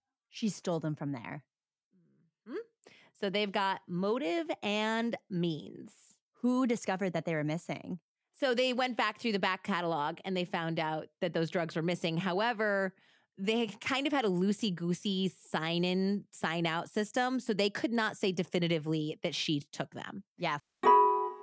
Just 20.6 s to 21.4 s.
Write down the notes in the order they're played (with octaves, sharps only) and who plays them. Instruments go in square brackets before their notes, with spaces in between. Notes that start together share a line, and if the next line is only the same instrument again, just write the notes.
[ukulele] F#4 G#4 B5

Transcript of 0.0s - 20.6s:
She stole them from there. Mhm. So they've got motive and means. Who discovered that they were missing? So they went back through the back catalog and they found out that those drugs were missing. However, they kind of had a loosey goosey sign in, sign out system. So they could not say definitively that she took them Yeah.